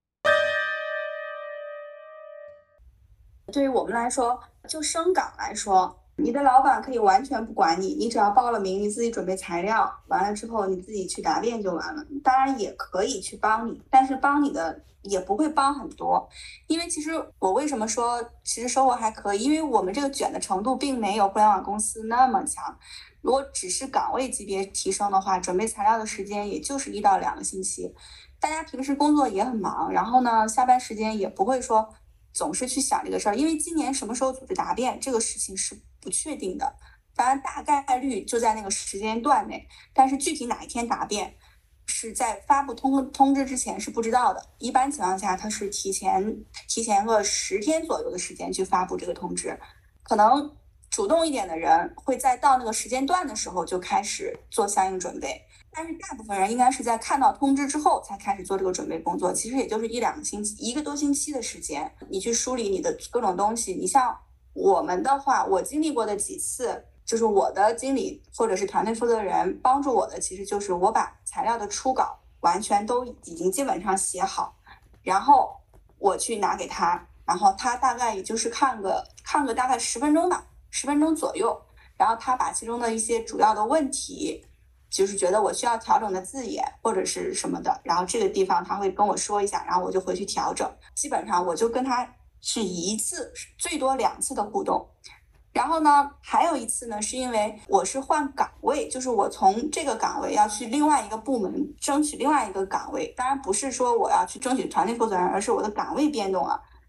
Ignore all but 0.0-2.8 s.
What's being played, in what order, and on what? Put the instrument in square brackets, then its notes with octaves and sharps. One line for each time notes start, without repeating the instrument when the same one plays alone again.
[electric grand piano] D5 D#5 G6 A6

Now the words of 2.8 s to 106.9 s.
对于我们来说，就升岗来说。你的老板可以完全不管你，你只要报了名，你自己准备材料，完了之后你自己去答辩就完了。当然也可以去帮你，但是帮你的也不会帮很多，因为其实我为什么说其实收获还可以，因为我们这个卷的程度并没有互联网公司那么强。如果只是岗位级别提升的话，准备材料的时间也就是一到两个星期。大家平时工作也很忙，然后呢下班时间也不会说总是去想这个事儿，因为今年什么时候组织答辩这个事情是。不确定的，当然大概率就在那个时间段内，但是具体哪一天答辩是在发布通通知之前是不知道的。一般情况下，他是提前提前个十天左右的时间去发布这个通知，可能主动一点的人会在到那个时间段的时候就开始做相应准备，但是大部分人应该是在看到通知之后才开始做这个准备工作，其实也就是一两个星期，一个多星期的时间，你去梳理你的各种东西，你像。我们的话，我经历过的几次，就是我的经理或者是团队负责人帮助我的，其实就是我把材料的初稿完全都已经基本上写好，然后我去拿给他，然后他大概也就是看个看个大概十分钟吧，十分钟左右，然后他把其中的一些主要的问题，就是觉得我需要调整的字眼或者是什么的，然后这个地方他会跟我说一下，然后我就回去调整，基本上我就跟他。是一次最多两次的互动，然后呢，还有一次呢，是因为我是换岗位，就是我从这个岗位要去另外一个部门争取另外一个岗位，当然不是说我要去争取团队负责人，而是我的岗位变动了。